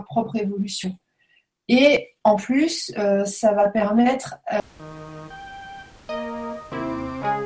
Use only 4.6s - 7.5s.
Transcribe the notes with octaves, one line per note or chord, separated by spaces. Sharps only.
D#3
G5
A#3 D#5
D#2 C3 C4 E4 D6
C#3 G#3 G#4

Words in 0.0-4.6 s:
propre évolution. Et en plus, ça va permettre